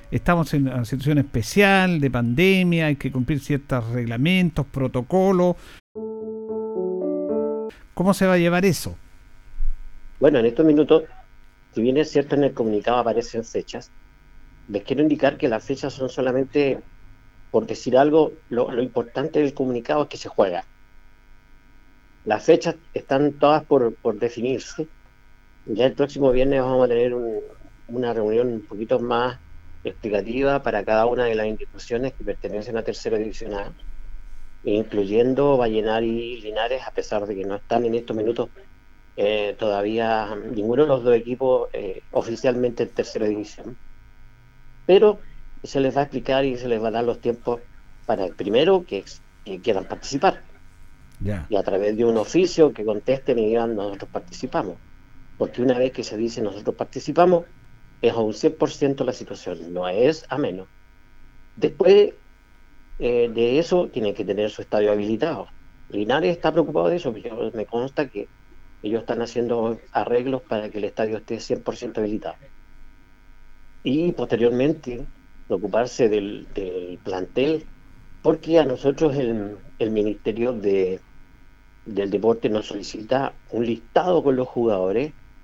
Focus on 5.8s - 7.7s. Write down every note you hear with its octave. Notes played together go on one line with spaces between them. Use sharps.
A3
A3
A3
F#3
D4
A3